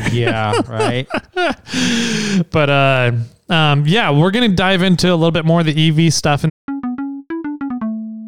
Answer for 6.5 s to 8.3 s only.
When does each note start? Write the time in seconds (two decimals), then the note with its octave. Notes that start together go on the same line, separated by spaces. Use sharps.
6.68 C#4
6.83 B3
6.98 C#4
7.30 E4
7.44 D4
7.61 C#4
7.70 B3
7.81 A3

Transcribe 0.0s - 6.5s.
Yeah, right. but uh um yeah we're gonna dive into a little bit more of the ev stuff in